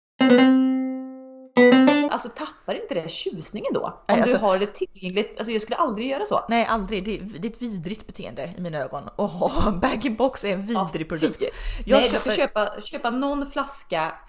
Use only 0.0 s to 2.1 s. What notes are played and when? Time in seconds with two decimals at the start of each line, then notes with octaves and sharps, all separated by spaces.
0.21 C4
0.30 B3
0.38 C4
1.57 B3
1.72 C4
1.87 D4